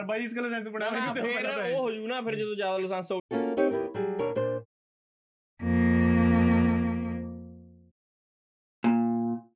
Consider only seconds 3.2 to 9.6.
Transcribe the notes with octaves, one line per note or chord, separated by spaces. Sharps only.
A#3 C#4 F4 F#4 A4
C4 D#4 G4 C#5
D#2 B3 E4 G4 A#4
F#3 G3 G#4
D#2 B2 D4 A#4 C#5
A#2 D4 C5
F2 A#3
A#2